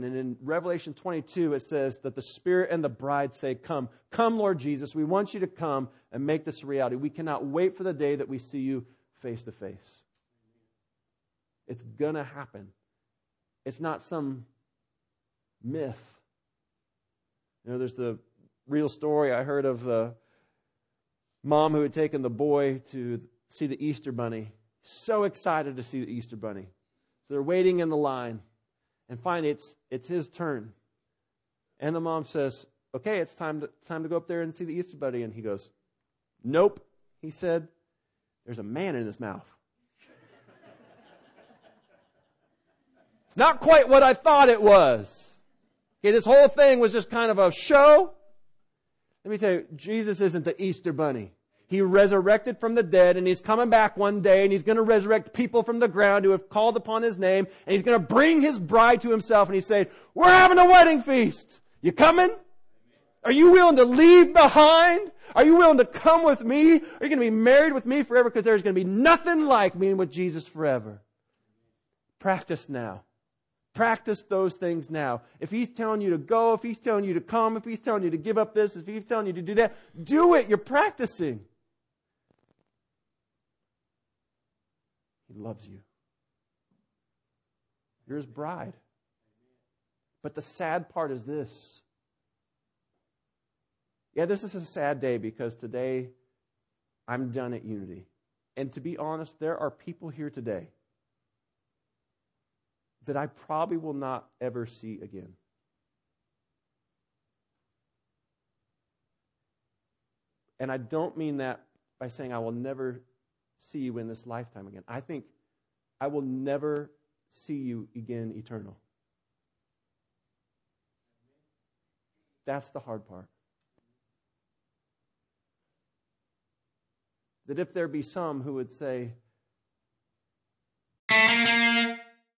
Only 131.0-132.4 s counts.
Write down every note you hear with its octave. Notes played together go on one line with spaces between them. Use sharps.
A3
A#3
A#3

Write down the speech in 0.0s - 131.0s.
And in Revelation 22, it says that the Spirit and the bride say, Come, come, Lord Jesus. We want you to come and make this a reality. We cannot wait for the day that we see you face to face. It's going to happen. It's not some myth. You know, there's the real story I heard of the mom who had taken the boy to see the Easter bunny. So excited to see the Easter bunny. So they're waiting in the line. And finally, it's, it's his turn. And the mom says, Okay, it's time to, time to go up there and see the Easter bunny. And he goes, Nope. He said, There's a man in his mouth. It's not quite what I thought it was. Okay, this whole thing was just kind of a show. Let me tell you, Jesus isn't the Easter bunny. He resurrected from the dead and he's coming back one day and he's going to resurrect people from the ground who have called upon his name and he's going to bring his bride to himself and he's saying, we're having a wedding feast. You coming? Are you willing to leave behind? Are you willing to come with me? Are you going to be married with me forever? Because there's going to be nothing like being with Jesus forever. Practice now. Practice those things now. If he's telling you to go, if he's telling you to come, if he's telling you to give up this, if he's telling you to do that, do it. You're practicing. Loves you. You're his bride. But the sad part is this. Yeah, this is a sad day because today I'm done at Unity. And to be honest, there are people here today that I probably will not ever see again. And I don't mean that by saying I will never see you in this lifetime again. I think I will never see you again eternal. That's the hard part. That if there be some who would say,